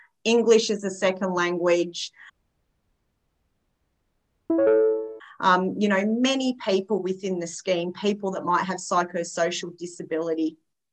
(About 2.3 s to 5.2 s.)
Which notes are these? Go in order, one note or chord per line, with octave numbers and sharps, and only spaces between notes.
E4
C#5
A4